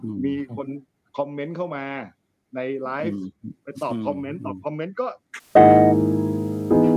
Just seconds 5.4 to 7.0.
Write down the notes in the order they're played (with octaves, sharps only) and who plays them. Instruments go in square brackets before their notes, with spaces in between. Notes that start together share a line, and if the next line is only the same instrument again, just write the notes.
[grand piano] G#2 D#3 A#3 E4 G#4 [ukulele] D#5 F#5
[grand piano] E3 B3 D#4 G#4